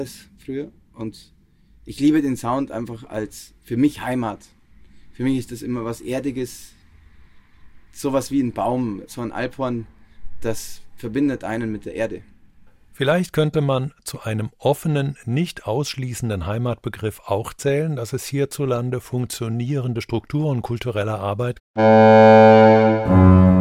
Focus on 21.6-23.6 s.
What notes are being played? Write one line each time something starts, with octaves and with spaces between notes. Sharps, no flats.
A2
F#2